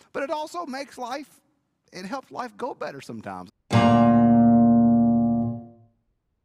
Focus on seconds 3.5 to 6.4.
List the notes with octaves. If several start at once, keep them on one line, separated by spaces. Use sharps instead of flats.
D2 A#2 A#5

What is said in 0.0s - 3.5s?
But it also makes life, it helps life go better sometimes.